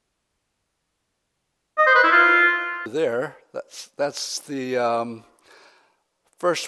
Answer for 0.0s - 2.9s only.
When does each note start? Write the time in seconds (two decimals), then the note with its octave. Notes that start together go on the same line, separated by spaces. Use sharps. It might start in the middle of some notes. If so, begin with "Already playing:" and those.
1.78 D#5
1.87 C5
1.95 B4
2.04 E4
2.12 F4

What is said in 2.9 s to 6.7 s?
there. That's that's the um, first